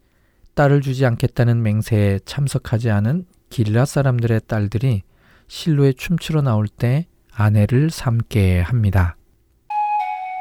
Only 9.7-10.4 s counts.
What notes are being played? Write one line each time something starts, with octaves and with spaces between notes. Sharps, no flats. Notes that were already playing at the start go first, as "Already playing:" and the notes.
Already playing: G#5
F#5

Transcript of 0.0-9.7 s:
딸을 주지 않겠다는 맹세에 참석하지 않은 길라 사람들의 딸들이 실로에 춤추러 나올 때 아내를 삼게 합니다.